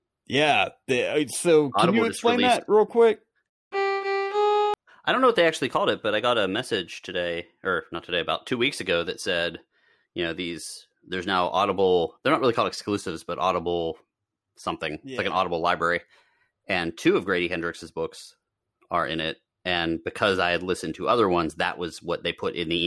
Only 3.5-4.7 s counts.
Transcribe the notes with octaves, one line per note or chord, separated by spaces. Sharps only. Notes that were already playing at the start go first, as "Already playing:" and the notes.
G4
G4
G#4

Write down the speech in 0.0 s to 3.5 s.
Yeah. The, so can Audible you explain that real quick?